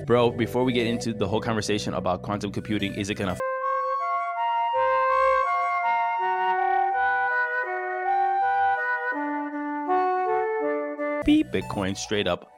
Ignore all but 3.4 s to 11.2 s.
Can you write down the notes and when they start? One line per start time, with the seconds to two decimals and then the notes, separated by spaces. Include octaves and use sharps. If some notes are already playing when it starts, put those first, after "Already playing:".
Already playing: C5
3.61 C#6
3.98 F5
4.35 A#5
4.72 C5
5.08 C#6
5.44 F5
5.81 A#5
6.19 F#4
6.55 G5
6.91 B4
7.29 D#5
7.65 F#4
8.03 G5
8.40 B4
8.75 D#5
9.13 D4
9.50 D4
9.87 F#4
10.23 A4
10.60 D4
10.96 D4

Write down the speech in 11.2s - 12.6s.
beep Bitcoin straight up?